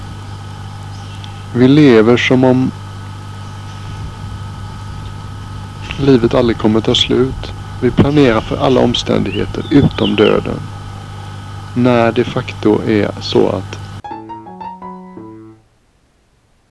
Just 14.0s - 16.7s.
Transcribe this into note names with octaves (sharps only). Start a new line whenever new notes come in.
G#5
A2 A5
A#5
F#3 G#5
A5
A#5
F#3 B5
A2